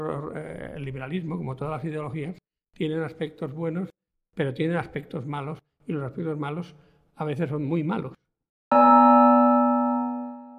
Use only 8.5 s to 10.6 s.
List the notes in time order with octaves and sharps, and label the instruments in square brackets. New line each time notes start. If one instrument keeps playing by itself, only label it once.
[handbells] B3 D5 G#5 A#5 E6